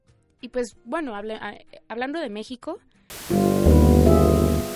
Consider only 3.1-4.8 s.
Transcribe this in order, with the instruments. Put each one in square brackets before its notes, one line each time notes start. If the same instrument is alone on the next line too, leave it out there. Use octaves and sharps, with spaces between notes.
[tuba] G1 [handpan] G3 F4
[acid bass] D#2 [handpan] B3 B4
[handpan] F4 G#4 E5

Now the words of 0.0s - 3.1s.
y pues bueno, hablando de México,